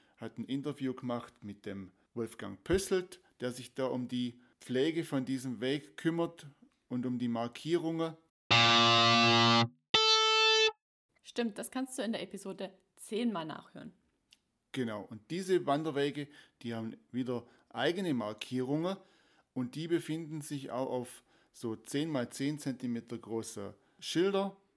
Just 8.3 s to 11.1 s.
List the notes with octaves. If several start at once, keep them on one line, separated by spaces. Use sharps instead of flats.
A#2
A4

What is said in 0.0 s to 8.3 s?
hat ein Interview gemacht mit dem Wolfgang Pösselt, der sich da um die Pflege von diesem Weg kümmert und um die Markierungen.